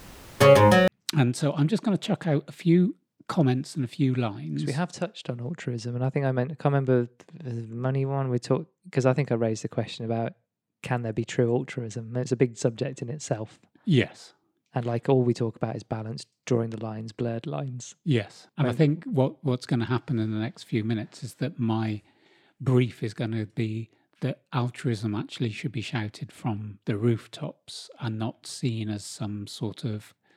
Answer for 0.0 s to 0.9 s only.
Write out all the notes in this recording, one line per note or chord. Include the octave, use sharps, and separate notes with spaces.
C#3 C#4
G#2 G#3
F#3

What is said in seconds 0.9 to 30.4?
And so I'm just going to chuck out a few comments and a few lines. we have touched on altruism, and I think I meant I can't remember the money one we talked because I think I raised the question about can there be true altruism? It's a big subject in itself, yes, and like all we talk about is balance, drawing the lines, blurred lines. yes. And I think what what's going to happen in the next few minutes is that my brief is going to be that altruism actually should be shouted from the rooftops and not seen as some sort of